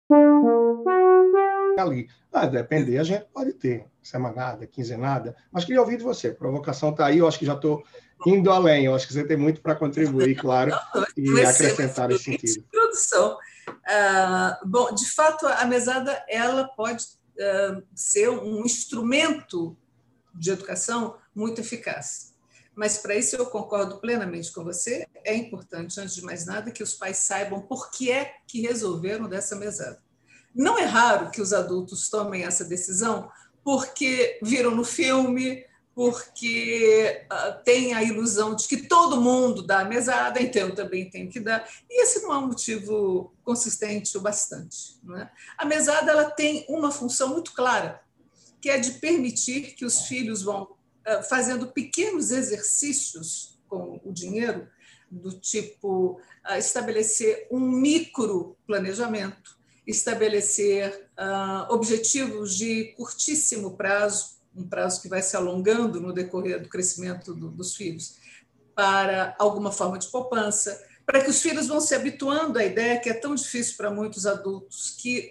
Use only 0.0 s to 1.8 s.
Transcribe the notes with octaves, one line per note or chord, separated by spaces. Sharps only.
D4
A#3
F#4
G4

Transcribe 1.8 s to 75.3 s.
ali. Ah, depender, a gente pode ter semanada, quinzenada, mas queria ouvir de você. A provocação está aí, eu acho que já estou indo além, eu acho que você tem muito para contribuir, claro, e acrescentar nesse sentido. Introdução. Uh, bom, de fato, a mesada ela pode uh, ser um instrumento de educação muito eficaz. Mas para isso eu concordo plenamente com você. É importante, antes de mais nada, que os pais saibam por que é que resolveram dessa mesada. Não é raro que os adultos tomem essa decisão porque viram no filme, porque uh, tem a ilusão de que todo mundo dá a mesada, então também tenho que dar. E esse não é um motivo consistente o bastante. É? A mesada ela tem uma função muito clara, que é de permitir que os filhos vão uh, fazendo pequenos exercícios com o dinheiro, do tipo uh, estabelecer um micro planejamento, estabelecer objetivos de curtíssimo prazo um prazo que vai se alongando no decorrer do crescimento do, dos filhos, para alguma forma de poupança, para que os filhos vão se habituando à ideia que é tão difícil para muitos adultos que